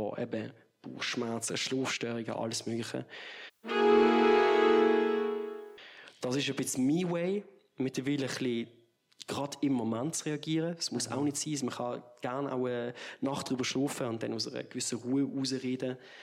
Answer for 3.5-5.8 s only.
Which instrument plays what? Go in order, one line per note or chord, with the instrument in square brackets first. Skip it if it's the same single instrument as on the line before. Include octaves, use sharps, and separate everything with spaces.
[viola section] A#3 E4 F#4 G#4 A4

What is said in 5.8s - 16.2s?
Das ist ein bisschen mein Way. Mittlerweile ein bisschen gerade im Moment zu reagieren. Es muss auch nicht sein. Man kann gerne auch eine Nacht drüber schlafen und dann aus einer gewissen Ruhe rausreden.